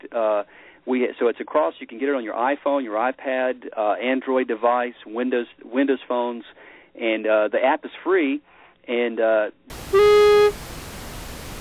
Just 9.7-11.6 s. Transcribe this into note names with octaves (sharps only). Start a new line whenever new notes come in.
G4
G#4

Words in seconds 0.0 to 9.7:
Uh, we so it's across. You can get it on your iPhone, your iPad, uh, Android device, Windows Windows phones, and uh, the app is free. And uh,